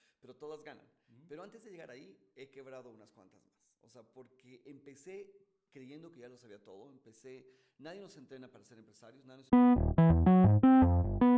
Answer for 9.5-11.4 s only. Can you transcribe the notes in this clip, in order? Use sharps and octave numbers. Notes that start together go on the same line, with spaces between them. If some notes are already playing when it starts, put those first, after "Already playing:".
B3
D#1
E3
E2
F#3
G#2
C4
F2
G1
B3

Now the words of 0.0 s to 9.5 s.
pero todas ganan. Pero antes de llegar ahí, he quebrado unas cuantas más. O sea, porque empecé creyendo que ya lo sabía todo, empecé, nadie nos entrena para ser empresarios, nadie nos